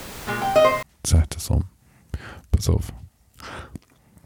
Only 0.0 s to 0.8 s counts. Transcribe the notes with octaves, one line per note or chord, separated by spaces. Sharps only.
A#2 G#3
G5
D#5
C5